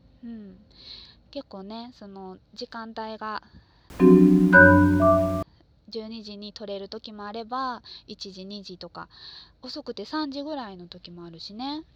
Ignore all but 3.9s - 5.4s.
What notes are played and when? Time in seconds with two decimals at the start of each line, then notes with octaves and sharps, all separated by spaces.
4.00 F3 F#3 C4 D4 F#4 G4
4.53 F#2 D4 C#5 B5 F#6 G6
5.00 E5 D6